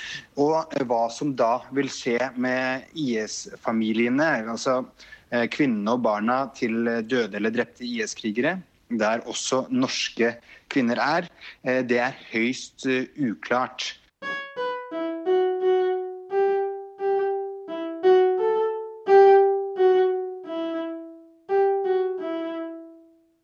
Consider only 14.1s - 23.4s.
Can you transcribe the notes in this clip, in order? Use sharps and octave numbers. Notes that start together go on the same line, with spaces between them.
C#5
B4
E4
F#4
F#4
G4
G4
E4
F#4
A4
G4
F#4
E4
G4
F#4
E4